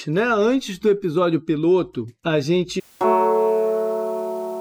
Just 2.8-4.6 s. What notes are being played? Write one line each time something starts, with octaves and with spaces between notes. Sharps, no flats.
F#3 A3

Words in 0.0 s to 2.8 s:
né, antes do episódio piloto, a gente